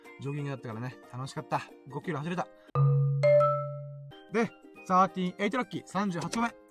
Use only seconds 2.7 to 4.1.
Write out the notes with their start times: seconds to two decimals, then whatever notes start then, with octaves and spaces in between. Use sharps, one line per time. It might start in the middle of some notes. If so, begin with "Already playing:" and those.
2.75 C#3
3.23 D5
3.40 E6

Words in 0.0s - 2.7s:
ジョギングだったからね、楽しかった。5キロ走れた。